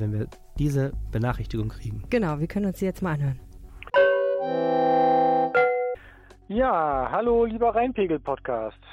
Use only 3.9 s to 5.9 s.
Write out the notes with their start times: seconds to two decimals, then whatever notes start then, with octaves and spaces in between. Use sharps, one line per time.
3.94 G4 B4 C#5 B5
4.40 E3 C4 G5
5.55 B4 F#5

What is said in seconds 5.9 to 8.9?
Ja, hallo lieber Rheinpegel-Podcast.